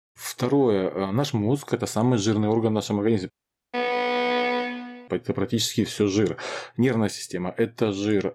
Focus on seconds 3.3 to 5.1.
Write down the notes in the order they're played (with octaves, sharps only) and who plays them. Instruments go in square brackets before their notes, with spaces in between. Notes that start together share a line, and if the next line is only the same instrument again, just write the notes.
[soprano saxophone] B3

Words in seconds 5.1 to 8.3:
Это практически все жир. Нервная система– это жир.